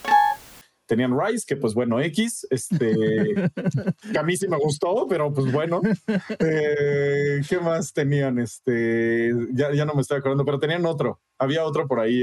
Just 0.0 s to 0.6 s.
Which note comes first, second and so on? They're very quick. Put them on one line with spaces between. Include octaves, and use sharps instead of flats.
C#5 A5 G#5